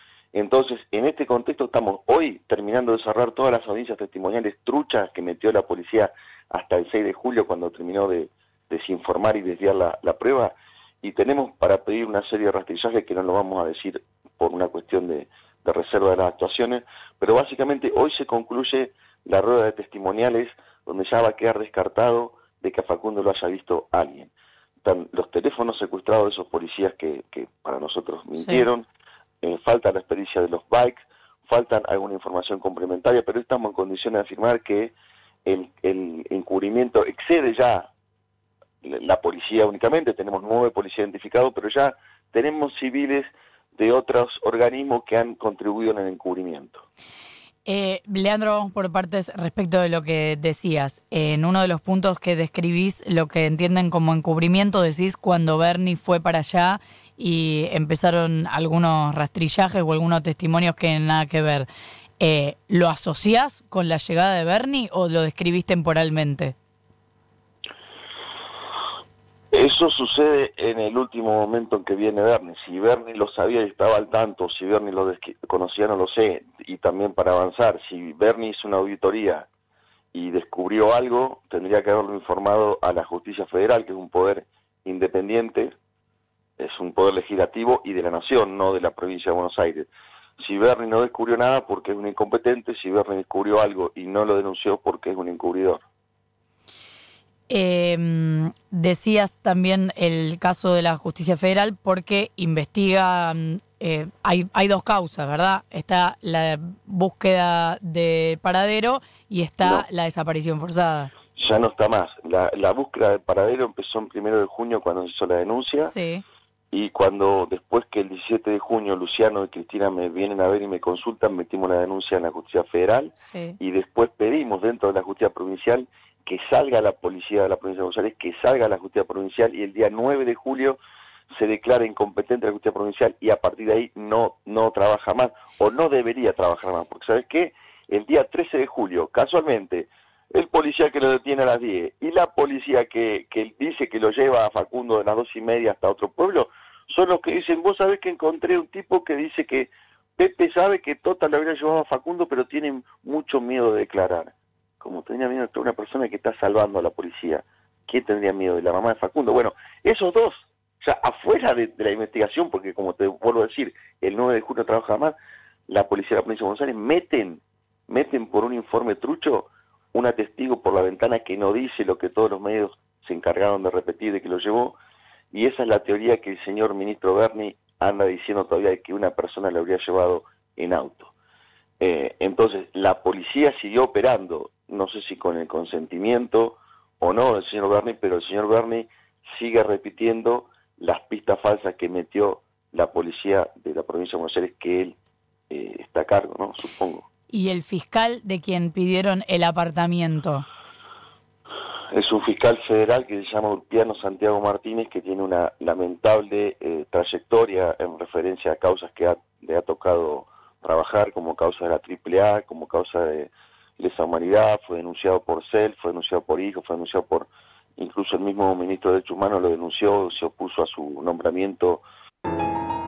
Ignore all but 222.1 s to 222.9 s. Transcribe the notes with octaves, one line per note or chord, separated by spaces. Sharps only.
F2 C#3 E3 A5
G#5
A#5
A#5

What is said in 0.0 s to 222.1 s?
Entonces, en este contexto estamos hoy terminando de cerrar todas las audiencias testimoniales truchas que metió la policía hasta el 6 de julio cuando terminó de desinformar y desviar la, la prueba y tenemos para pedir una serie de rastrillajes que no lo vamos a decir por una cuestión de, de reserva de las actuaciones, pero básicamente hoy se concluye la rueda de testimoniales donde ya va a quedar descartado de que a Facundo lo haya visto alguien. Están los teléfonos secuestrados de esos policías que, que para nosotros mintieron, eh, falta la experiencia de los bikes, faltan alguna información complementaria, pero estamos en condiciones de afirmar que el, encubrimiento excede ya la policía únicamente, tenemos nueve policías identificados, pero ya tenemos civiles de otros organismos que han contribuido en el encubrimiento. Eh, Leandro, por partes, respecto de lo que decías, en uno de los puntos que describís lo que entienden como encubrimiento, decís cuando Bernie fue para allá y empezaron algunos rastrillajes o algunos testimonios que nada que ver. Eh, ¿Lo asociás con la llegada de Bernie o lo describís temporalmente? Eso sucede en el último momento en que viene Bernie. Si Bernie lo sabía y estaba al tanto, si Bernie lo conocía, no lo sé. Y también para avanzar, si Bernie hizo una auditoría y descubrió algo, tendría que haberlo informado a la justicia federal, que es un poder independiente, es un poder legislativo y de la nación, no de la provincia de Buenos Aires. Si Bernie no descubrió nada porque es un incompetente, si Bernie descubrió algo y no lo denunció porque es un encubridor. Eh, decías también el caso de la justicia federal porque investigan, eh, hay, hay dos causas, ¿verdad? Está la búsqueda de paradero y está la desaparición forzada. Ya no está más. La, la búsqueda de paradero empezó en primero de junio cuando se hizo la denuncia. Sí. Y cuando después que el 17 de junio Luciano y Cristina me vienen a ver y me consultan, metimos la denuncia en la justicia federal Sí. y después pedimos dentro de la justicia provincial que salga la policía de la provincia de Buenos Aires, que salga la justicia provincial y el día 9 de julio se declara incompetente la justicia provincial y a partir de ahí no, no trabaja más o no debería trabajar más. Porque ¿sabes qué? El día 13 de julio, casualmente, el policía que lo detiene a las 10 y la policía que, que dice que lo lleva a Facundo de las dos y media hasta otro pueblo, son los que dicen, vos sabés que encontré un tipo que dice que Pepe sabe que Tota lo habría llevado a Facundo, pero tiene mucho miedo de declarar como tenía miedo de una persona que está salvando a la policía. ¿Quién tendría miedo? De la mamá de Facundo. Bueno, esos dos, ya afuera de, de, la investigación, porque como te vuelvo a decir, el 9 de junio trabaja más, la policía de la provincia de Buenos Aires meten, meten por un informe trucho una testigo por la ventana que no dice lo que todos los medios se encargaron de repetir de que lo llevó, y esa es la teoría que el señor ministro Berni anda diciendo todavía de que una persona le habría llevado en auto. Eh, entonces, la policía siguió operando, no sé si con el consentimiento o no del señor Berni, pero el señor Berni sigue repitiendo las pistas falsas que metió la policía de la provincia de Buenos Aires, que él eh, está a cargo, ¿no? Supongo. ¿Y el fiscal de quien pidieron el apartamiento? Es un fiscal federal que se llama Urpiano Santiago Martínez, que tiene una lamentable eh, trayectoria en referencia a causas que ha, le ha tocado trabajar como causa de la AAA, como causa de lesa humanidad, fue denunciado por CEL, fue denunciado por Hijo, fue denunciado por, incluso el mismo ministro de Derechos Humanos lo denunció, se opuso a su nombramiento